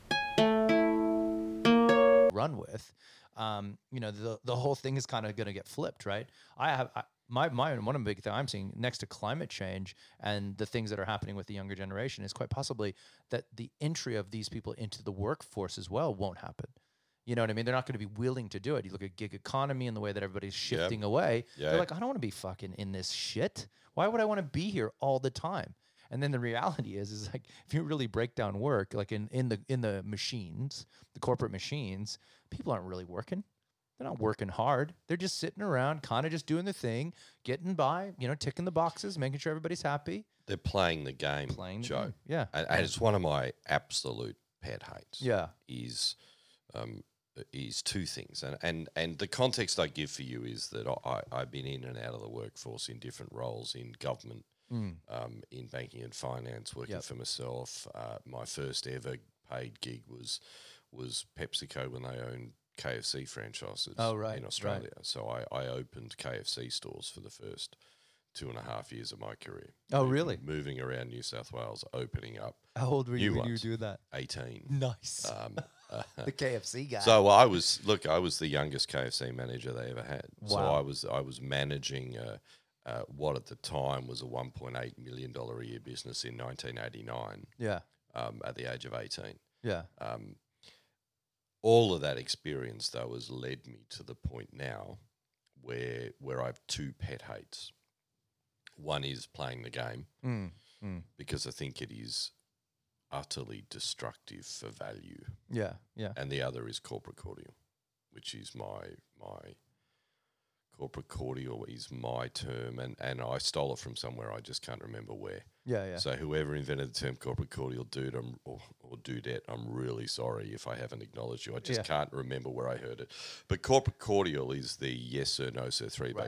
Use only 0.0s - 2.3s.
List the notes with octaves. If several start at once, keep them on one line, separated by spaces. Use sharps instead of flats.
G#5
A3
E4
A#3
C#5